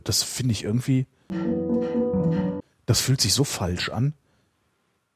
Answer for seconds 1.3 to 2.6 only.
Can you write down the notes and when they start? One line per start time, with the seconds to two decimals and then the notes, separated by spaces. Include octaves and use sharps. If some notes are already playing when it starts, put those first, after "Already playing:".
Already playing: E3 F#3 E4
1.45 B3
1.69 B3
1.94 B3
2.13 F#3
2.19 E3 D4
2.36 F#3
2.44 D4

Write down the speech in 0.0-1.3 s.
Das finde ich irgendwie,